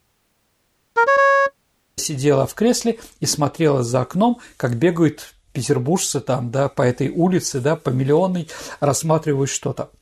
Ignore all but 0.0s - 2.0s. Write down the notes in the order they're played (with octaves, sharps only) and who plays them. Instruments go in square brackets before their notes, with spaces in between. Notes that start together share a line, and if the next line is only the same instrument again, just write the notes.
[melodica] A#4
C#5
C#5